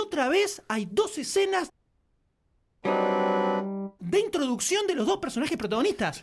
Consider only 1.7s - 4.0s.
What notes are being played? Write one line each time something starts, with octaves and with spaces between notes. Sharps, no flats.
F#3 G3 C4 D4 D#4 B4